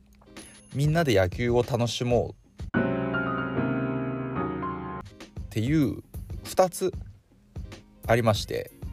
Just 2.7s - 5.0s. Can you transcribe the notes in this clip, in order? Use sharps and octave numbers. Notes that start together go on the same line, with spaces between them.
C#2 C3 F#3 C4 F#6
F6
D#6
F6
C#2 C3 D#3 A#3
D#2 C#3 F#3 C#4 D#6
C6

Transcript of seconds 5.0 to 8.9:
うっていう 2つ ありまして